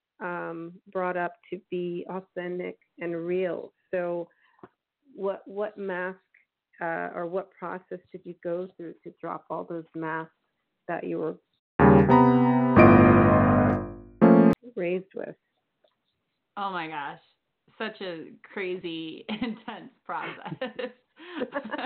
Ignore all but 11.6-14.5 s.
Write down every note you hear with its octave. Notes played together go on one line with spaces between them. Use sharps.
D#2 C#3 G3
C3 B3 A#5 B5
G1 A2 B3 F4 D#5 D7
F3 A3 A#3 C#4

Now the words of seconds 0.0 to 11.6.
um, brought up to be authentic and real. So what what mask uh, or what process did you go through to drop all those masks that you were